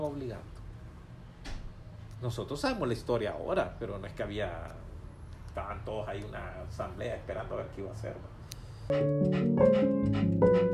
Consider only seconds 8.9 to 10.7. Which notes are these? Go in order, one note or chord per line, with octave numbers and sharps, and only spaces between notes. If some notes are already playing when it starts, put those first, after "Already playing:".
Already playing: D3 C#5
D3
F#3
A#3
C#5
G#3 C5
C#4
G#1
F3
F#3 B4